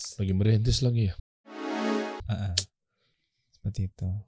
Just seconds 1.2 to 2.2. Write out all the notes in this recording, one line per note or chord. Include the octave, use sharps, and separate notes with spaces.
A3 C#4 D#4 F#4 G#4